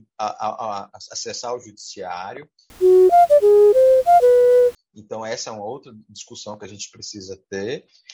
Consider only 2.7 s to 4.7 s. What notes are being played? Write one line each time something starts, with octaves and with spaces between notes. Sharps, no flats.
F#4
F5
D5
G#4
C5
F5
B4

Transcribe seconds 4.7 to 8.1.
então, essa é uma outra discussão que a gente precisa ter.